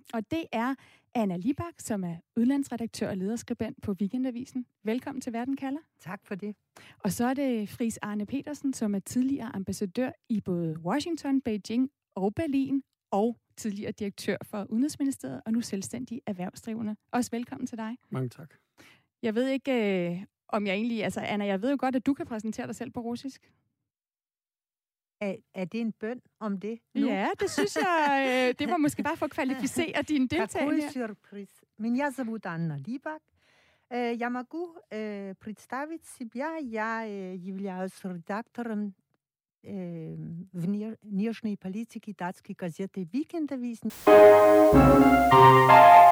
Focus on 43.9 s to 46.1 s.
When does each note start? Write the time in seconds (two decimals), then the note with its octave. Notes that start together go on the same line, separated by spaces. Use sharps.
44.07 D#4 G#4 D#5 F#5 C6
44.72 B1 C#3 C4 C#4 E6
45.01 F5
45.31 C3 A#5 C6 D6 A#6
45.68 D#5 F5 G#5 A5 C6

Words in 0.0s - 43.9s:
Og det er Anna Libak, som er udlandsredaktør og lederskribent på Weekendavisen. Velkommen til Verden kalder. Tak for det. Og så er det Fris Arne Petersen, som er tidligere ambassadør i både Washington, Beijing og Berlin, og tidligere direktør for Udenrigsministeriet, og nu selvstændig erhvervsdrivende. Også velkommen til dig. Mange tak. Jeg ved ikke, øh, om jeg egentlig... Altså, Anna, jeg ved jo godt, at du kan præsentere dig selv på russisk. Er, er det en bøn om det nu? Ja, det synes jeg, øh, det var måske bare for at kvalificere din deltagelse. Какой сюрприз. Меня зовут Анна Либак. Э, Я могу э, представить себя. Я э, являюсь редактором э, вне- внешней политики датской газеты «Викендависен».